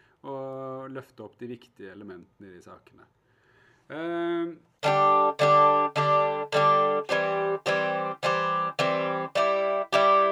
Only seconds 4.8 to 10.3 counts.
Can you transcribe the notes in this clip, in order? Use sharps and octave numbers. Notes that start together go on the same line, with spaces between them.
D3 G3 D4 G4
D3 G3 D4 G4
D3 G3 D4 G4
D3 G3 D4 G4
E3 G3 C4 G4
E3 G3 C4 G4
E3 G3 C4 G4
E3 G3 C4 G4
G3 E4 G4
G3 E4 G4